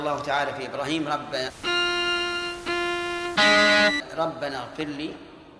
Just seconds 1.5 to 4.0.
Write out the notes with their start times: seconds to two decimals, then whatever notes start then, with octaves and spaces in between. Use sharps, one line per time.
1.64 F4 F6
2.66 F4
3.38 G#3 D4 B6